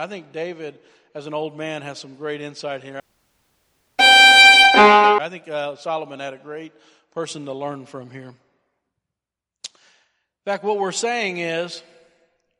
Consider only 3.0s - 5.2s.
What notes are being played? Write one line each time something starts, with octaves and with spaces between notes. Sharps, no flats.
G5
G#3